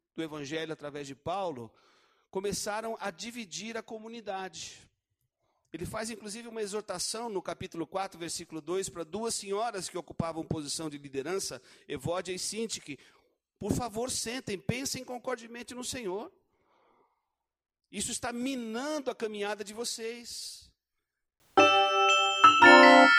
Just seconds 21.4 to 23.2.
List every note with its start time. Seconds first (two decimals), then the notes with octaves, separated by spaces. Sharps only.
21.57 G4 D5 E6 E7
22.09 E7 G7
22.44 E6 F7
22.62 C4 D4 F4 A#5 F6 A6 C#7
22.80 A6 B6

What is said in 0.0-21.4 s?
do Evangelho através de Paulo, começaram a dividir a comunidade. Ele faz inclusive uma exortação no capítulo 4, versículo 2, para duas senhoras que ocupavam posição de liderança, Evódia e Sintique. Por favor, sentem, pensem concordemente no Senhor. Isso está minando a caminhada de vocês.